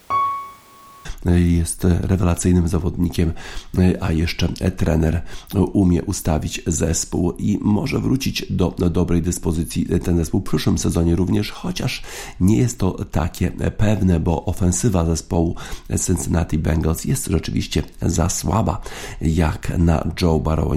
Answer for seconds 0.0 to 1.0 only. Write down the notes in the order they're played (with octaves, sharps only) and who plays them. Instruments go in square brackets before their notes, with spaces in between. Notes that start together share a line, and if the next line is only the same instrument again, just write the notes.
[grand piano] C#6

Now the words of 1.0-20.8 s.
jest rewelacyjnym zawodnikiem, a jeszcze trener umie ustawić zespół i może wrócić do dobrej dyspozycji ten zespół w przyszłym sezonie również, chociaż nie jest to takie pewne, bo ofensywa zespołu Cincinnati Bengals jest rzeczywiście za słaba jak na Joe Barrow.